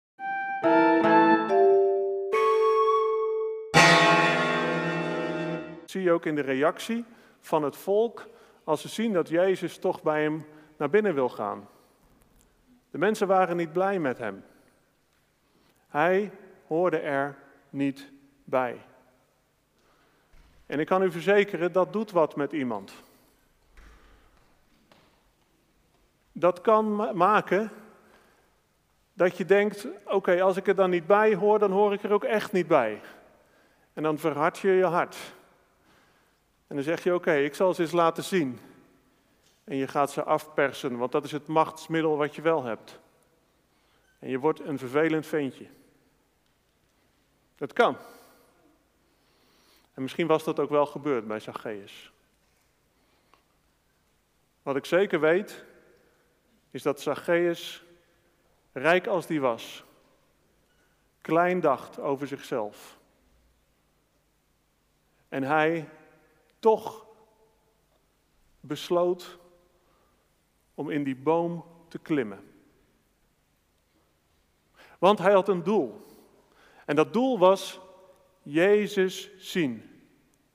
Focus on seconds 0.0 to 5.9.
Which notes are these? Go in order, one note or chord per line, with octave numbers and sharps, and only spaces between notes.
G5
E3 A#4 A5
E3 A3 E4 A5
G4 D5 F5
A4 C#6 C#7
E2 D#3 F3